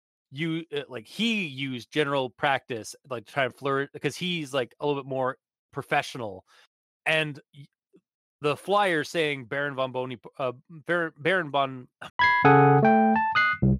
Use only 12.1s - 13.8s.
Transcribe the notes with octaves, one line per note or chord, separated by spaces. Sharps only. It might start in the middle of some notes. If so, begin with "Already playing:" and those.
B5 G#6 C7
C#3 A4 F#5 G#5 D#6
A3 G5
A5
D#6 F#6 C7
C2